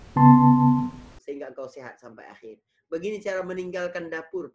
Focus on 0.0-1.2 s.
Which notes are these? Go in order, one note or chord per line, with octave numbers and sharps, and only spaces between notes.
C#3 B3 A5 C6